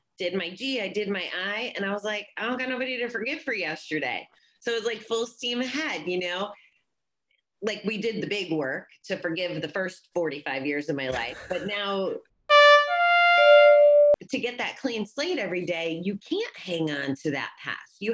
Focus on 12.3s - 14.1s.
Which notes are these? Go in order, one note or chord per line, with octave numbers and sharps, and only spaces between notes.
D5
F5
D5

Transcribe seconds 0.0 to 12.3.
did my G, I did my I, and I was like, I don't got nobody to forgive for yesterday. So it was like full steam ahead, you know like we did the big work to forgive the first 45 years of my life but now